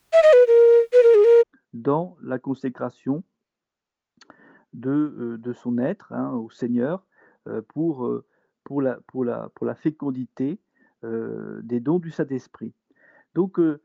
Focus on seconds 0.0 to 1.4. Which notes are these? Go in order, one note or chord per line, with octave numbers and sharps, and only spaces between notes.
E5
D#5
B4
A#4
B4
A#4
G#4
A#4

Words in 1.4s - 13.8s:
dans la consécration de, euh, son être hein, au Seigneur euh, pour, la, fécondité des dons du Saint-Esprit. Donc